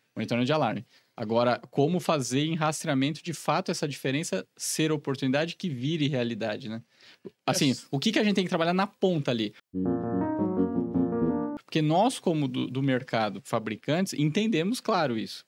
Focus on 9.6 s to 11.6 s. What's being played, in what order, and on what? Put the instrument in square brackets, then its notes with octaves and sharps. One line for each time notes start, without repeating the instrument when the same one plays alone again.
[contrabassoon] F#2
[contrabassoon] F2 [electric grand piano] A#2
[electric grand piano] A#2
[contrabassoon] F#2
[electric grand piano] D#4
[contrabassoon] G#2 [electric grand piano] F#3
[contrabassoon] F#2 [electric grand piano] A#3
[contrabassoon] F2 [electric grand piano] A#2
[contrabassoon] F2 [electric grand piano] A#2
[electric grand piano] A#3
[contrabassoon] E2
[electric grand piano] D4